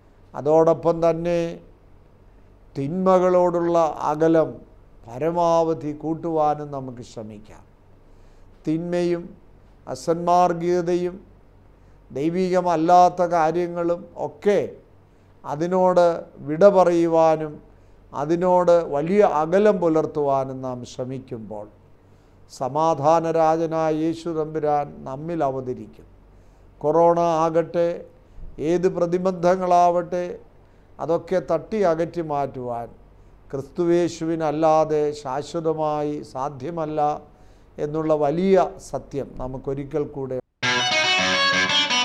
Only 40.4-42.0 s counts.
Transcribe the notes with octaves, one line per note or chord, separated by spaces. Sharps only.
B2
F#5
D#4
F#4
F#2
C#5
F#2
D4
B3